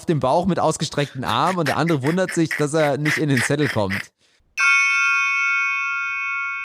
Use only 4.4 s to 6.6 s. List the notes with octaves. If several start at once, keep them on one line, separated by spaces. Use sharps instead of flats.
C#6 F6 G6 C#7 D#7 E7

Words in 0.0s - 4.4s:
dem Bauch mit ausgestreckten Armen und der andere wundert sich, dass er nicht in den Saddle kommt.